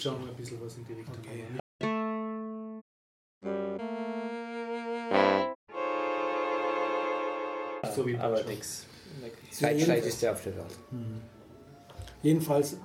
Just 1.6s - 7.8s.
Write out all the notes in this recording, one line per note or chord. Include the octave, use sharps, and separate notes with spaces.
A3 E5
F#2 G3
A3 A#3
A#4
G2 C4 E4
D#4 F4 G#4 A4 C5 C#5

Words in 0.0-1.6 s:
schon ein bisschen was in die Richtung, aber